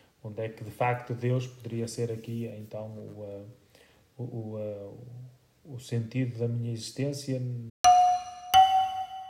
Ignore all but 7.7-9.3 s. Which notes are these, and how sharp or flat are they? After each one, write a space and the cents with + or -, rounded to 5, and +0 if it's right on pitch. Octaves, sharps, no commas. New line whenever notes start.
F#5 -40
F#5 +45